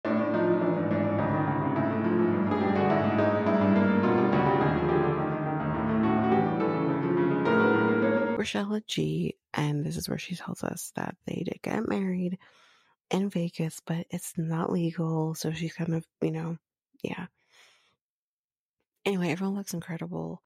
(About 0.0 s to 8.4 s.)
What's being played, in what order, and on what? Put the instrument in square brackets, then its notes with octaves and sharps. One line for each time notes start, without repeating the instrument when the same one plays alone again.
[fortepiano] A2 D4
A2
F3 D#4
F3
E3 D4
G#2
G#2 D4
G#2
C#2 D#4
D#3
C#2
C3
G#2 E4
A3
F3
G#2
G2
G2 G#4
G2 G4
D3 F#4
G#2 E4
G#2
G#3 D#4
G#2
G2 E4
G2
A#3
A#3
B2 F4
G3
C#2 F#4
G3 G4
D#2 G#4
F3
D3 G4
D3
D#3
D#3
D#3
D#2
A2
A3
A2 F#4
A2
F#4
E3 G4
G3
E3 A4
C#3
C#3
F3
C#3
G#3
A2 A#4
F#3 B4
A2
A#3
A#3 C#5
A#3